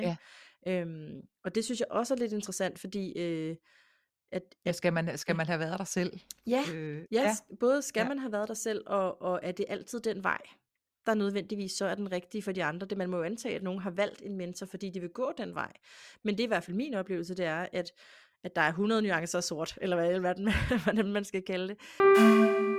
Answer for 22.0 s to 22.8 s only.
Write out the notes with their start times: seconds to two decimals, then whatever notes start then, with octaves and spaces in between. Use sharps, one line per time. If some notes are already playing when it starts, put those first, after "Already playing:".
Already playing: G4
22.16 A3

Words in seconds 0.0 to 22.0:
Ikke? Øhm, og det synes jeg også er lidt interessant, fordi øh, at, Ja, skal, man, skal man have været der selv? ja, Øh, Ja, ja. ja. både skal Ja. ja. man have været der selv, og, og er det altid den vej, der nødvendigvis så er den rigtige for de andre. Det man må jo antage, at nogen har valgt en mentor, fordi de vil gå den vej. Men det er i hvert fald min oplevelse, det er, at, at der er 100 nuancer sort, eller hvad, eller hvad, den, hvordan man skal kalde det.